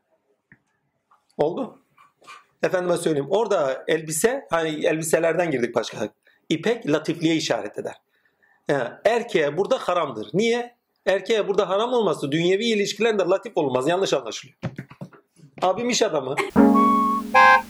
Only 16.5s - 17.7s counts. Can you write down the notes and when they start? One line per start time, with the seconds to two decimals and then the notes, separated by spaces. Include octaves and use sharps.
16.56 G#3 A#3 C#4
16.74 C#6
17.35 C5 G5 G#5 A#5